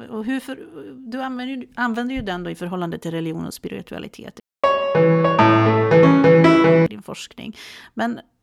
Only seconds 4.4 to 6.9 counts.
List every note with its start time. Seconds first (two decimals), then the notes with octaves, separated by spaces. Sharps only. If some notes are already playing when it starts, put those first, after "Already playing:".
4.64 C#5
4.95 E3
5.24 C#5
5.39 A2
5.66 A3
5.91 E3
6.03 C#4
6.24 E3
6.44 E4
6.64 E3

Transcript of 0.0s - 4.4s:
Och hur för, du använder, använder ju den då i förhållande till religion och spiritualitet